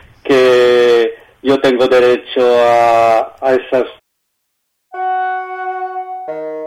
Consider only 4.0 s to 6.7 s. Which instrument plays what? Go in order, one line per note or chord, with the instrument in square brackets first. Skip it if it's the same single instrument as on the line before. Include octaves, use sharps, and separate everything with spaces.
[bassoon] F#4 [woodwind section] F#5
[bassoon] D#3